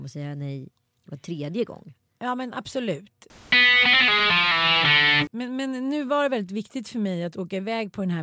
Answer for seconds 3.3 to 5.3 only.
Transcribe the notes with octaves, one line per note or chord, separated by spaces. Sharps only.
B3
B3
C4
B3
G#3
F3
E3
D3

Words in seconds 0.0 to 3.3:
om att säga nej var tredje gång. Ja men absolut.